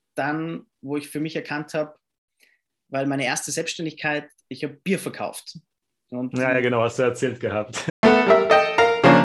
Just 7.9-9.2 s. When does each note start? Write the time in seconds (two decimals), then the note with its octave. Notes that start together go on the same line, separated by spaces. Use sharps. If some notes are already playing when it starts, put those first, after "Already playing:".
8.03 A3 B3 A4 F#5
8.26 G3 A#4 E5
8.50 A4 D#5 G5
8.78 A#4 F5 A#5
9.04 C#3 F3 A#3 C#4 D4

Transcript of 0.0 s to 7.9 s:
dann, wo ich für mich erkannt habe, weil meine erste Selbstständigkeit, ich habe Bier verkauft. Und, ja, ja, genau, hast du erzählt gehabt.